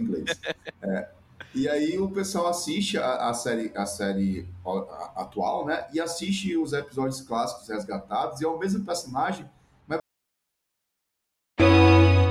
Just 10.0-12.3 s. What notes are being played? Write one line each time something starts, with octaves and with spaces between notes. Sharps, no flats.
F#2 B3 C#4 E4 B4 C#5 D#6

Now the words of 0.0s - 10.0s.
inglês. É. E aí o pessoal assiste a, a, série, a série atual, né? E assiste os episódios clássicos resgatados, e é o mesmo personagem, mas